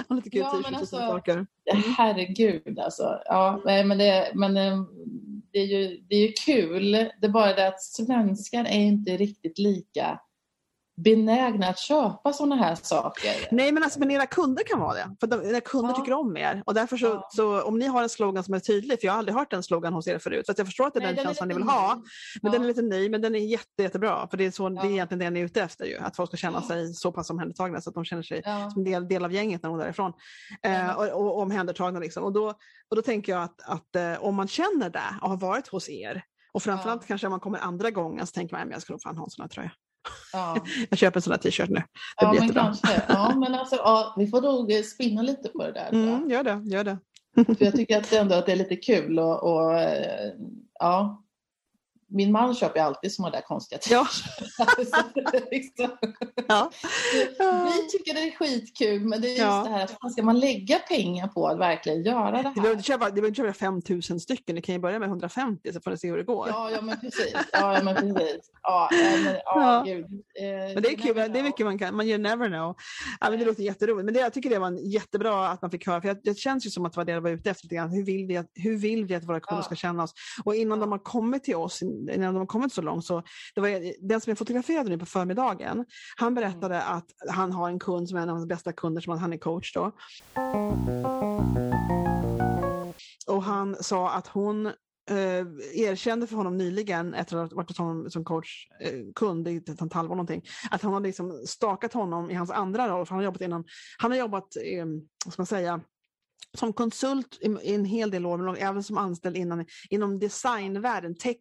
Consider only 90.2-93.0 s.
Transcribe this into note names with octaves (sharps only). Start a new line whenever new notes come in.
C4 A5
G#3
B1
B2
C4
G#3
B1
B2
A#1 A5
F3 A#5
A#1 G#5
A#2
A#1 F#5
F3
C#5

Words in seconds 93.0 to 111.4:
Och han sa att hon eh, erkände för honom nyligen, efter att ha varit hos honom som coach, eh, kund i ett halvår någonting, att han hade liksom stakat honom i hans andra roll. För han har jobbat innan, han har jobbat, eh, vad ska man säga, som konsult i, en hel del år, men även som anställd innan, inom designvärlden, tech